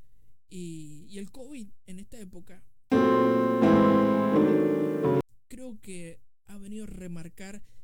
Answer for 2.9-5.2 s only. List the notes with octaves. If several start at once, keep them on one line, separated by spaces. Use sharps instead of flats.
A#2 F#3 A3 C4
A2 E3 G#3 C4 E4
D#3 F#3 A3 D4
C#3 F#3 A3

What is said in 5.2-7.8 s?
creo que ha venido a remarcar